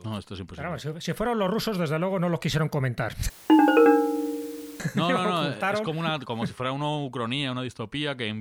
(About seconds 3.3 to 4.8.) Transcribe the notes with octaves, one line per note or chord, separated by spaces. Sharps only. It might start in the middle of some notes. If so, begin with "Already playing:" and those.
D#4
D4
C5
A#4
D4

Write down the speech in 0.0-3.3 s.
No, esto es imposible. si, fueron los rusos, desde luego no lo quisieron comentar.